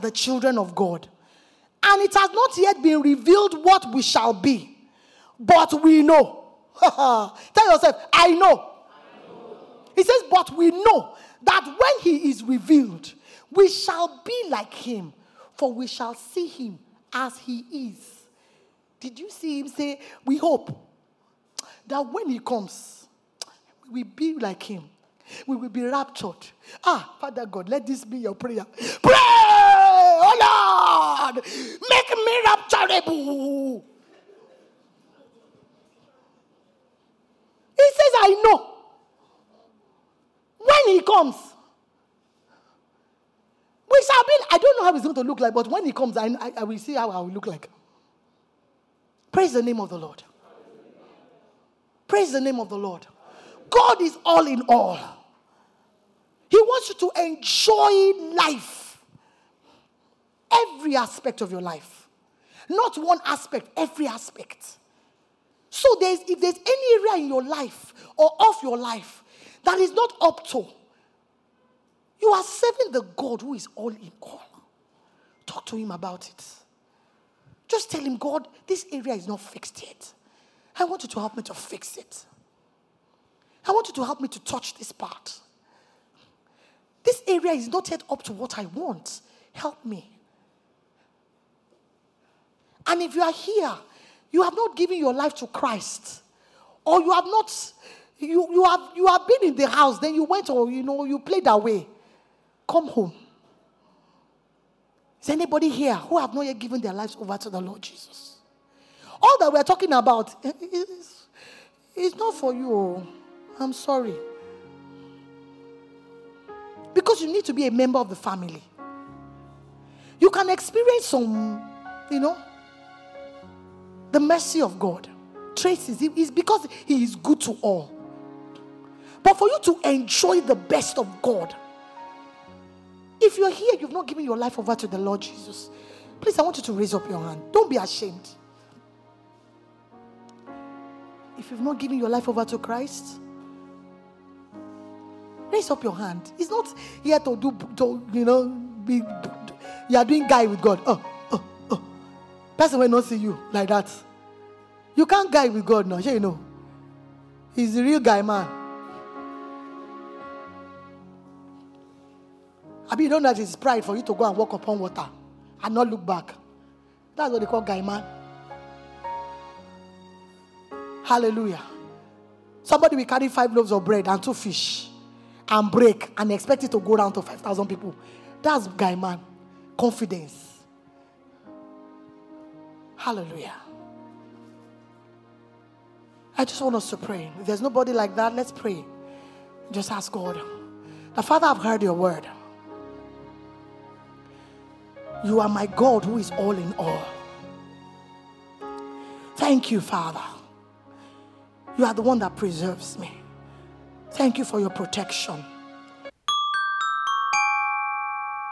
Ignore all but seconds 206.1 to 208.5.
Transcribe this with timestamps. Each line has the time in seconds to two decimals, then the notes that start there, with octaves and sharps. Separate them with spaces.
206.28 D6
206.54 G6
206.81 E6
207.07 C#6
207.33 G#5 D7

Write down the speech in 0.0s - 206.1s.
the children of God. And it has not yet been revealed what we shall be. But we know. Tell yourself, I know. I know. He says, But we know that when he is revealed, we shall be like him, for we shall see him as he is. Did you see him say, We hope that when he comes, we will be like him. We will be raptured. Ah, Father God, let this be your prayer. Pray, oh Lord, make me rapturable. He says, I know. When he comes, we shall be. I don't know how it's going to look like, but when he comes, I, I, I will see how I will look like. Praise the name of the Lord. Praise the name of the Lord. God is all in all. He wants you to enjoy life. Every aspect of your life. Not one aspect, every aspect. So there's if there's any area in your life or of your life that is not up to, you are serving the God who is all in all. Talk to him about it. Just tell him, God, this area is not fixed yet. I want you to help me to fix it. I want you to help me to touch this part. This area is not yet up to what I want. Help me. And if you are here, you have not given your life to Christ, or you have not, you, you, have, you have been in the house, then you went or you know, you played away. Come home. Is anybody here who have not yet given their lives over to the Lord Jesus? All that we're talking about is, is not for you. Oh. I'm sorry. Because you need to be a member of the family. You can experience some, you know, the mercy of God. Traces. It's because He is good to all. But for you to enjoy the best of God, if you're here, you've not given your life over to the Lord Jesus, please, I want you to raise up your hand. Don't be ashamed. If you've not given your life over to Christ, Raise up your hand. It's not here to do, to, you know, be, you are doing guy with God. Oh, oh, oh. Person will not see you like that. You can't guy with God now. you know. He's the real guy, man. I mean, you don't know that it's pride for you to go and walk upon water and not look back. That's what they call guy, man. Hallelujah. Somebody will carry five loaves of bread and two fish and break and expect it to go down to 5,000 people. That's guy man. Confidence. Hallelujah. I just want us to pray. If there's nobody like that, let's pray. Just ask God. The Father, I've heard your word. You are my God who is all in all. Thank you, Father. You are the one that preserves me. Thank you for your protection.